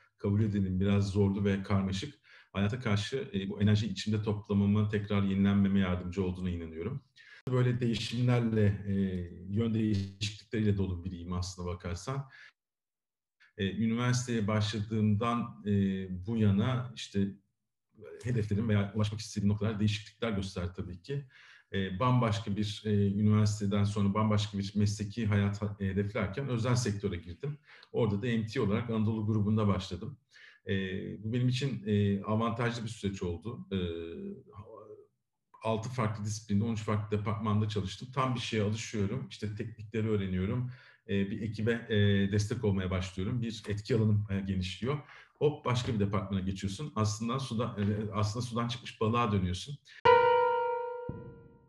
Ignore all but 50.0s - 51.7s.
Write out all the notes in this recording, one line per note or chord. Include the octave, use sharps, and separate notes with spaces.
A#4 B4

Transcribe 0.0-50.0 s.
kabul edelim biraz zorlu ve karmaşık. Hayata karşı e, bu enerji içimde toplamamı tekrar yenilenmeme yardımcı olduğuna inanıyorum böyle değişimlerle, e, yön değişiklikleriyle dolu biriyim aslında bakarsan. E, üniversiteye başladığımdan e, bu yana işte hedeflerim veya ulaşmak istediğim noktalar değişiklikler gösterdi tabii ki. E, bambaşka bir e, üniversiteden sonra bambaşka bir mesleki hayat hedeflerken özel sektöre girdim. Orada da MT olarak Anadolu grubunda başladım. E, bu benim için e, avantajlı bir süreç oldu. E, 6 farklı disiplinde, 13 farklı departmanda çalıştım. Tam bir şeye alışıyorum. İşte teknikleri öğreniyorum. E, bir ekibe e, destek olmaya başlıyorum. Bir etki alanım e, genişliyor. Hop başka bir departmana geçiyorsun. Aslında sudan e, aslında sudan çıkmış balığa dönüyorsun.